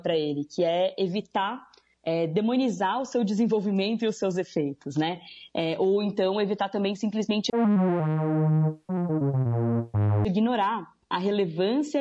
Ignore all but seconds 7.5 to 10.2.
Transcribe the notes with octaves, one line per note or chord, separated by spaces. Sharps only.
A#3
G#3
F#3
F3
D#3
F#3
F3
D#3
C#3
C3
A#2
G#2